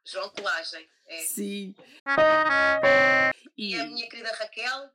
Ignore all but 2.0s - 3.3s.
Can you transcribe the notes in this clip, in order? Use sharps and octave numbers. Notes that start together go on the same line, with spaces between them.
C#4
D#4 D#5
D#4
C#4
C4 C#5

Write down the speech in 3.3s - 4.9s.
e... e a minha querida Raquel,